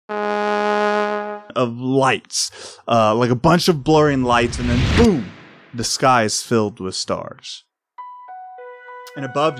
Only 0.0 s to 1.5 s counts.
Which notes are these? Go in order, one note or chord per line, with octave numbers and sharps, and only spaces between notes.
G#3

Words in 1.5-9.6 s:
of lights, uh, like a bunch of blurring lights, and then boom, the sky is filled with stars. And above